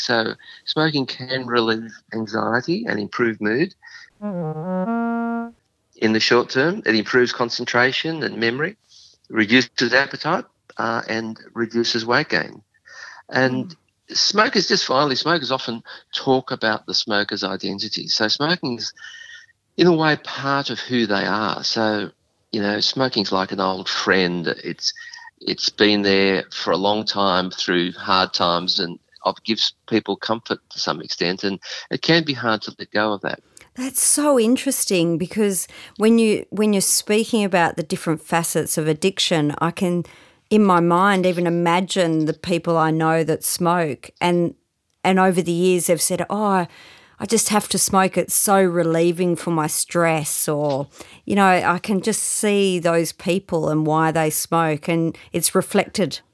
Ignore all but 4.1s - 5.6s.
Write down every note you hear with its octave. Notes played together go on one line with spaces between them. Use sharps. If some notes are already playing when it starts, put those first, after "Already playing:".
G#3
F3
D#3
D#3
F#3
A#3